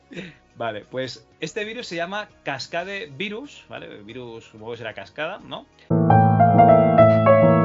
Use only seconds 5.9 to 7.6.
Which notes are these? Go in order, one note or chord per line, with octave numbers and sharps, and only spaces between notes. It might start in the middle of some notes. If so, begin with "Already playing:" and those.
Already playing: A2 E3 A#3
A2 G5
F5
E3 A#3 F5
E5
A2 E5
C#5
E3 A#3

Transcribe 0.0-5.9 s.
Vale, pues este virus se llama Cascade Virus, ¿vale? Virus, supongo que será cascada, ¿no?